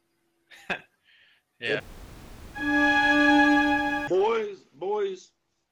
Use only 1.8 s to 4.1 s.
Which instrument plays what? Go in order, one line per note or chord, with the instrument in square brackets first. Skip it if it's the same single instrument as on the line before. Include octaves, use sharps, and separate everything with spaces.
[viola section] D4 G#5